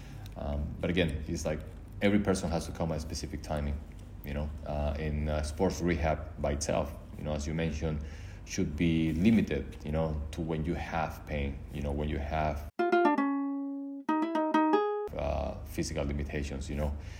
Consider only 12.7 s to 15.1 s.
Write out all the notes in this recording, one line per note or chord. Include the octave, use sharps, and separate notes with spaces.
F4
F4
D4
C#4
D#4
E4
D#4
D#4
G#4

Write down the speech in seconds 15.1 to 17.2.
uh, physical limitations, you know,